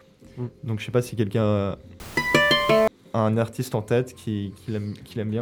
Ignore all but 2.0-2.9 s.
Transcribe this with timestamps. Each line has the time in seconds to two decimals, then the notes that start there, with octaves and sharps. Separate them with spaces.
2.17 B5
2.35 D5
2.51 C6
2.69 A3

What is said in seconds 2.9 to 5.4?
un artiste en tête qui, qui l'aime qui bien.